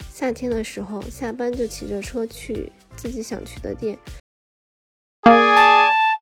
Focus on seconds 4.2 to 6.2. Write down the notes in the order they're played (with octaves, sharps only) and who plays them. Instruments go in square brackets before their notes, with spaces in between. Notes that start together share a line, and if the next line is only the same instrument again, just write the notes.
[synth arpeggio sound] A#3 [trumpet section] G#4 D5 G#5
[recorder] A5